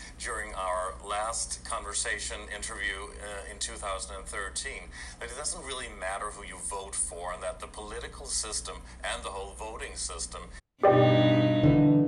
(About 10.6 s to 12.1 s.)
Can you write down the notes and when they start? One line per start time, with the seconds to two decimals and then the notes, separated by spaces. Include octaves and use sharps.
10.83 G2 B2 D#4 G4 D5 G5
11.63 D3 E3